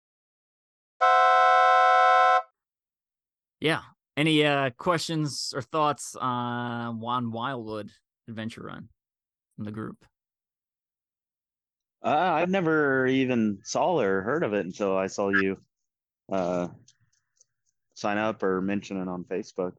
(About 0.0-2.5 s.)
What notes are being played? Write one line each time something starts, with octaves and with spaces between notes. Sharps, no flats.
C5 E5 F#5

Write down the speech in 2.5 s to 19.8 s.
Yeah. Any uh, questions or thoughts on Juan Wildwood Adventure Run? from the group? Uh, I've never even saw or heard of it until I saw you uh, sign up or mention it on Facebook.